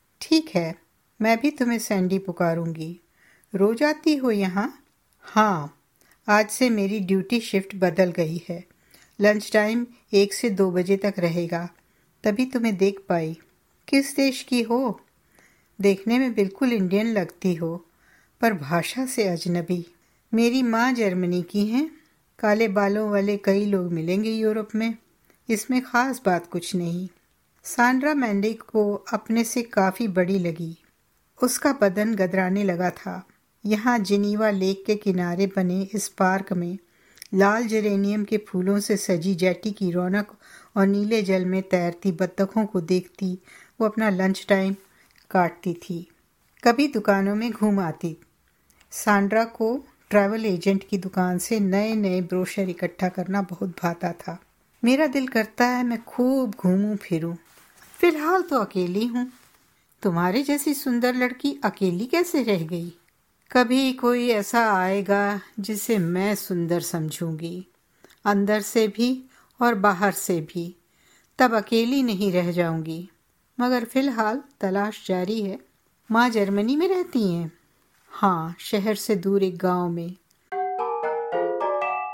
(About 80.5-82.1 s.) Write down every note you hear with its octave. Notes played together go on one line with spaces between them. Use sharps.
G4 F#5 G6
A#4 G#5 A5 B5 D6
A#4 D#5 G5 G#5 A#5 F#6
F4 G#4 A4 C5 F5
F#4 D5 D#5 G#5 A#5 D6
F5 F#5 G#5 D6 B6 E7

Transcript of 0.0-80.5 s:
ठीक है मैं भी तुम्हें सैंडी पुकारूँगी। रोज आती हो यहाँ? हाँ आज से मेरी ड्यूटी शिफ्ट बदल गई है। लंच टाइम एक से दो बजे तक रहेगा। तभी तुम्हें देख पाई। किस देश की हो? देखने में बिल्कुल इंडियन लगती हो, पर भाषा से अजनबी। मेरी माँ जर्मनी की हैं। काले बालों वाले कई लोग मिलेंगे यूरोप में। इसमें ख़ास बात कुछ नहीं। सांड्रा मैंडे को अपने से काफ़ी बड़ी लगी। उसका बदन गदराने लगा था। यहाँ जिनीवा लेक के किनारे बने इस पार्क में लाल जेरेनियम के फूलों से सजी जेटी की रौनक और नीले जल में तैरती बत्तखों को देखती वो अपना लंच टाइम काटती थी। कभी दुकानों में घूम आती। सांड्रा को ट्रैवल एजेंट की दुकान से नए नए ब्रोशर इकट्ठा करना बहुत भाता था। मेरा दिल करता है मैं खूब घूमूं फिरूं फ़िलहाल तो अकेली हूँ। तुम्हारे जैसी सुंदर लड़की अकेली कैसे रह गई? कभी कोई ऐसा आएगा जिसे मैं सुंदर समझूँगी। अंदर से भी और बाहर से भी। तब अकेली नहीं रह जाऊँगी। मगर फ़िलहाल तलाश जारी है। माँ जर्मनी में रहती हैं। हाँ शहर से दूर एक गाँव में।